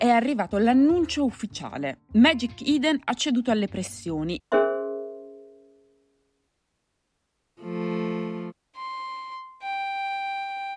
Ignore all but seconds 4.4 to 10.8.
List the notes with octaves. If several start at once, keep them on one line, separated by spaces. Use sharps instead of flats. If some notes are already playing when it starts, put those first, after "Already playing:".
C#4 G#4 A#4 C5 E5 C6
F3 A3
C6
G5